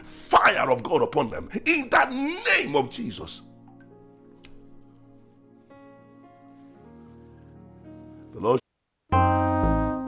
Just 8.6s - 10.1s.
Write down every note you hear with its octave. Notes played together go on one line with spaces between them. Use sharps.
F#2 C4 D#4
A1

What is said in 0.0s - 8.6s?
fire of God upon them. In the name of Jesus. The Lord